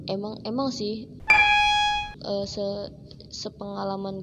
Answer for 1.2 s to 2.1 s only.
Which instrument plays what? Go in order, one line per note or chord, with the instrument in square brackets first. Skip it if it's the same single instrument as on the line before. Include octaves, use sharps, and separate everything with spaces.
[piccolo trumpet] G#5 [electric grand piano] D7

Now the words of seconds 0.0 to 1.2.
Emang emang sih